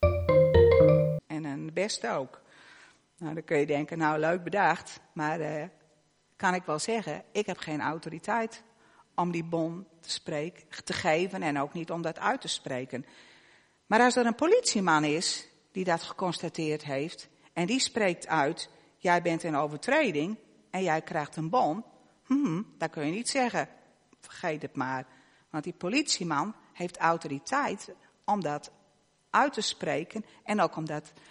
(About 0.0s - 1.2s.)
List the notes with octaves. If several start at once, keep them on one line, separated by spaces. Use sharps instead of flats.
F2 D5
D#3 C5
F2 A#4
C5
D#3
D5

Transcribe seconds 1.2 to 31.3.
En een best ook. Nou, dan kun je denken, nou leuk bedacht. Maar kan ik wel zeggen, ik heb geen autoriteit om die bon te, spreken, te geven en ook niet om dat uit te spreken. Maar als er een politieman is die dat geconstateerd heeft en die spreekt uit, jij bent in overtreding en jij krijgt een bon, hmm, dan kun je niet zeggen, vergeet het maar. Want die politieman heeft autoriteit om dat uit te spreken en ook omdat